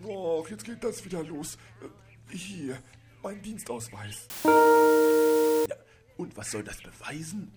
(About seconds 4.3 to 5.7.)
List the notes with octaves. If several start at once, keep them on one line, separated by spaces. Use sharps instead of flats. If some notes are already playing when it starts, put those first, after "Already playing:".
D#4 A#4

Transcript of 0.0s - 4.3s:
Och, jetzt geht das wieder los. Äh, Hier, mein Dienstausweis.